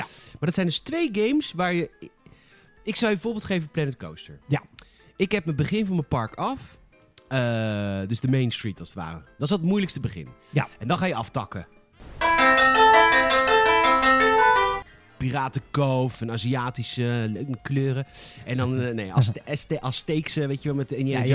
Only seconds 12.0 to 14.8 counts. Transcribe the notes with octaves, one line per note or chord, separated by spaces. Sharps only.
E4
C4
C4
A4
E4
C4
C4
A4
E4
C4
C4
A4
B4
G4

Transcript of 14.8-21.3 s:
Piratenkoof en Aziatische leuke kleuren. En dan, eh, nee, Azte Azte Azteekse, weet je wel, met de Indiana Ja, je